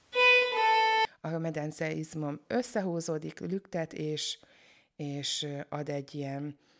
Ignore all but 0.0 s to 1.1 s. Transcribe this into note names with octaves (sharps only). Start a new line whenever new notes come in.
B4
A4